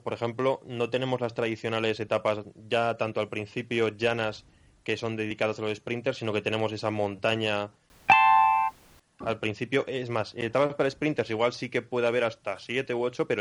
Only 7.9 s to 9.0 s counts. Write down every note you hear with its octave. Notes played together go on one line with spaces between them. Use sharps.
G5 A5 C6